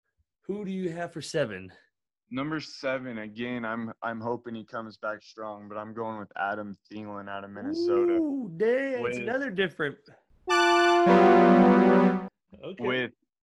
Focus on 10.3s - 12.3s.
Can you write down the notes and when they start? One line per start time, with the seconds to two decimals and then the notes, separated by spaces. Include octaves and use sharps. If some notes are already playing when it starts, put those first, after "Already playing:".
10.49 F4 A5 D6 F#6
11.06 F#3 G3 B3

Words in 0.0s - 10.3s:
Who do you have for seven? Number seven, again, I'm I'm hoping he comes back strong, but I'm going with Adam Thielen out of Minnesota. Ooh, dang, it's another different.